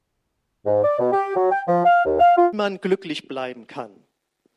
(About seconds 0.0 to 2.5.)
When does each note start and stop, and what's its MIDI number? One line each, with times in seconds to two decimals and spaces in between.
0.66 0.82 44
0.83 0.98 74
0.99 1.11 47
1.12 1.34 67
1.36 1.50 54
1.51 1.61 79
1.67 1.82 53
1.85 2.04 77
2.05 2.19 39
2.19 2.34 77
2.37 2.47 65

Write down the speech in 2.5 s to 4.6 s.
man glücklich bleiben kann.